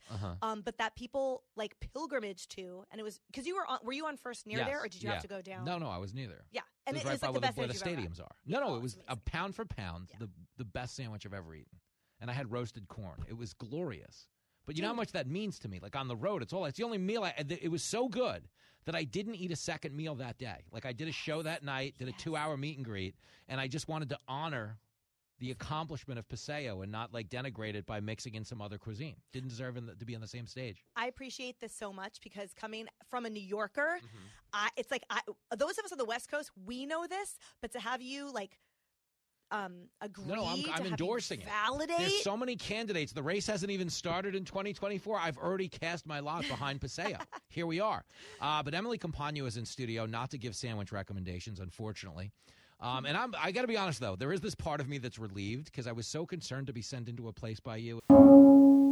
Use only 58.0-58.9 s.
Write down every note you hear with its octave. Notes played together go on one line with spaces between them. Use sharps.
C#4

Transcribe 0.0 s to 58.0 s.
Uh-huh. Um, but that people like pilgrimage to, and it was because you were on. Were you on first near Yes, there, or did you yeah. have to go down? No, no, I was neither. Yeah, It and was it right like the best where the sandwich you've ever stadiums are. No, no, it was a pound for pound, the the best sandwich I've ever eaten, and I had roasted corn. It was glorious. But you know how much that means to me. Like on the road, it's all. It's the only meal. I, it was so good that I didn't eat a second meal that day. Like I did a show that night, did a two-hour meet and greet, and I just wanted to honor the accomplishment of Paseo and not like denigrate it by mixing in some other cuisine. Didn't deserve in the, to be on the same stage. I appreciate this so much because coming from a New Yorker, Mm-hmm. I, it's like I, those of us on the West Coast, we know this, but to have you like um agree, No, no, I'm, I'm endorsing it. validate. There's so many candidates. The race hasn't even started in 2024. I've already cast my lot behind Paseo. Here we are. Uh, but Emily Compagno is in studio, not to give sandwich recommendations, unfortunately. Um, and I'm, I got to be honest, though, there is this part of me that's relieved because I was so concerned to be sent into a place by you